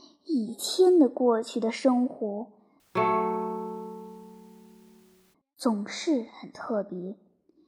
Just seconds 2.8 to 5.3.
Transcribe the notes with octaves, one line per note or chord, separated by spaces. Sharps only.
F#3 A3